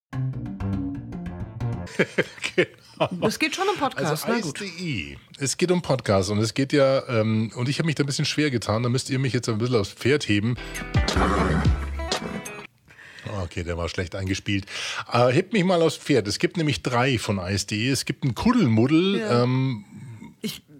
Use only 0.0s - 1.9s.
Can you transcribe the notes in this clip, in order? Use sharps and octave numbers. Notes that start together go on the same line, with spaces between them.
C3
A#1
G3
G2
C#2
A#1
F3
F2
A2
A#2
F2